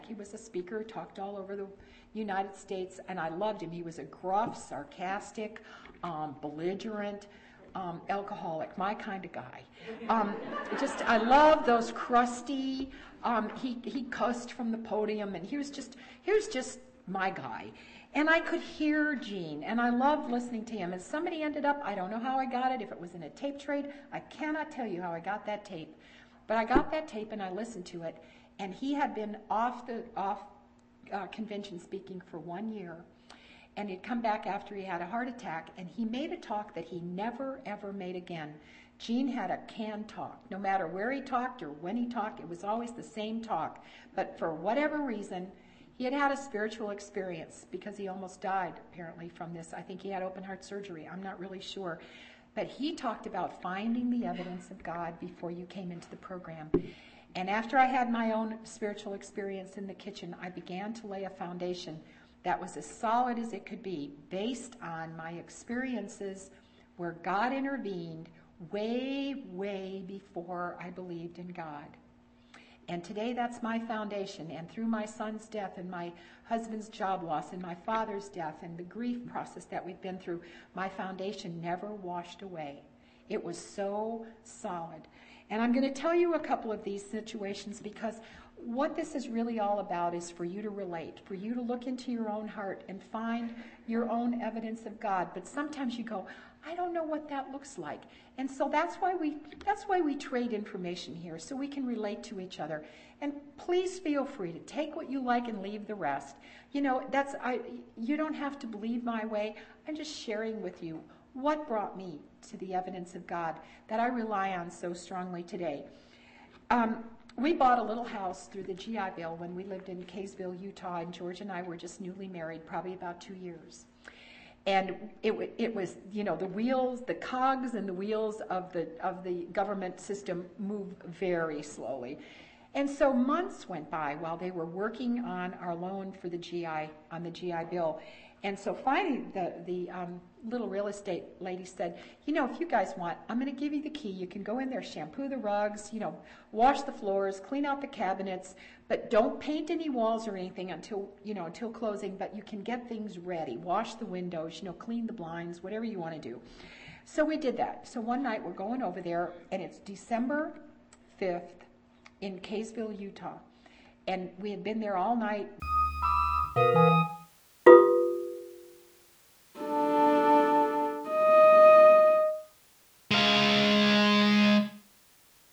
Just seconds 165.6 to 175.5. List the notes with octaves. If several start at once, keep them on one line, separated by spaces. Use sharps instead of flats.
D2 D#6
B5 D6 E6
B2 A#4 B4 F5 D#6
E3 G#5 D#6
F4 G4 B4 D#6
D4 A4
D#5
G#3 F5